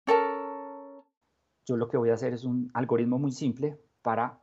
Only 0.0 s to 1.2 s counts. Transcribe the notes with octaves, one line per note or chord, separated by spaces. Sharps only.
C#4 A4 A#4 A5